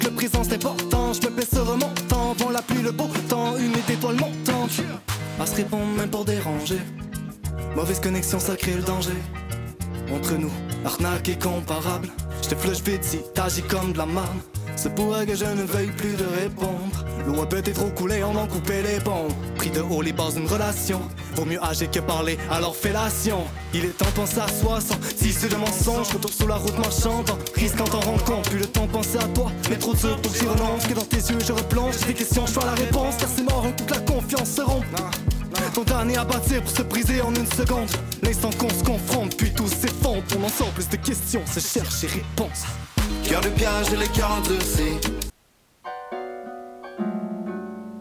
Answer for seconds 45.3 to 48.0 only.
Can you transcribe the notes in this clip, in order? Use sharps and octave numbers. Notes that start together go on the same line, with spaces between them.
B4 D5 F#5 G5 A#5 C6
B3 F#4 C#5 D5 F5
B3
C#5 G5 C#6 D6
F3 F#3 G#3 A3 F4
G2 F#4